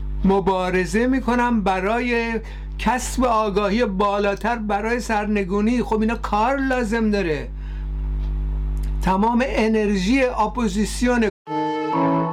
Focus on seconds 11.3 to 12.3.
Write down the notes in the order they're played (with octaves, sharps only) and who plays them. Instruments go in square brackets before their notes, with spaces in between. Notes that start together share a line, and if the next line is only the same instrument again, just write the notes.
[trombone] D#3 [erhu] A4
[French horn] E3 [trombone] C#4 [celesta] A#5 B5 C#6